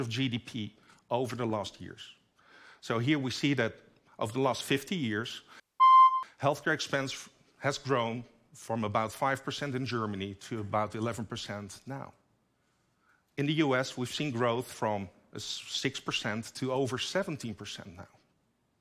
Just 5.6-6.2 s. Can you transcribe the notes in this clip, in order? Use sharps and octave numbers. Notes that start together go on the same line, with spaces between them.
C6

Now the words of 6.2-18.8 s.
healthcare expense has grown from about 5% in Germany to about 11% now. In the US, we've seen growth from 6% to over 17% now.